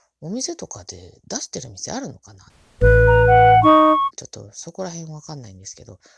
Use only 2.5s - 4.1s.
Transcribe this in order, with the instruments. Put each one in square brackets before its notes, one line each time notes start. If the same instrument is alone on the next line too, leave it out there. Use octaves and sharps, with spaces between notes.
[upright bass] A1 [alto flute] B4
[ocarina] A#5
F#5
[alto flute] D#4 [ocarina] C#6